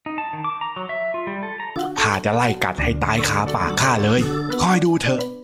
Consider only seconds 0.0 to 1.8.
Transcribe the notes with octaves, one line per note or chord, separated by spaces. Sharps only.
D#4
A5
D#3
D6
A#5
F#3
E5
F4
G3
A4
A#5